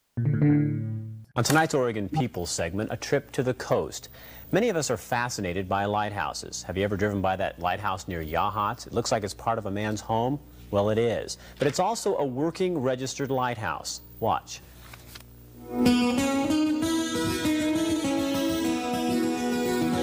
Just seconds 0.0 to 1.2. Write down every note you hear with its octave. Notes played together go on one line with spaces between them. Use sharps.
A#2
D3
A2
D3
A2